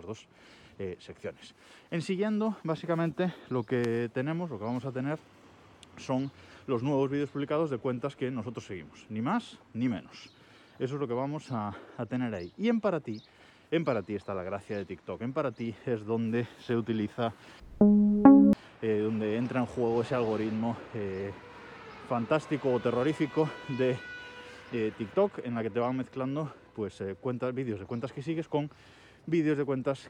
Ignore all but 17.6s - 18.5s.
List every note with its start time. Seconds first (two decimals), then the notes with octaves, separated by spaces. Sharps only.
17.81 G#3
18.25 C#4